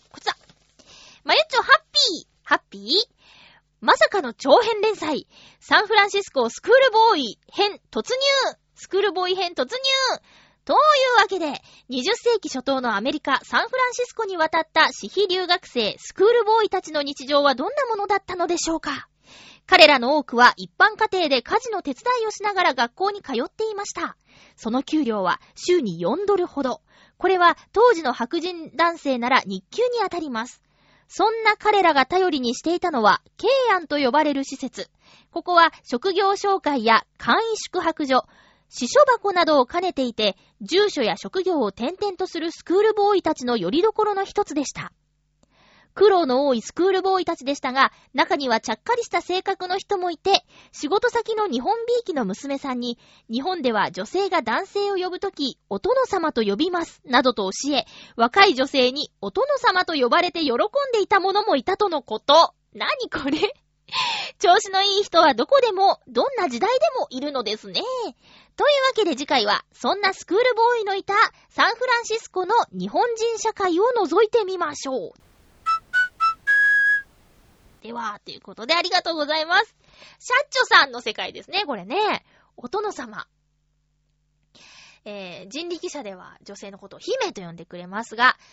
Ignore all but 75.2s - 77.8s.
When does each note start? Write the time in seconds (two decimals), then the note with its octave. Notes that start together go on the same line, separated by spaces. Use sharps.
75.67 E6
75.94 F#6
76.20 E6
76.47 G#6